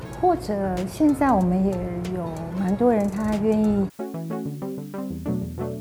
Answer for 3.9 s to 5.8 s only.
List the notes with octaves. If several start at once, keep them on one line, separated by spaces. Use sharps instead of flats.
A3 C#4 F#4
E3
A3 C#4 F#4
D3
G3 C4
D3
G3 C4
E2
B2 F#3 A3 D4
E2
B2 F#3 A3 D4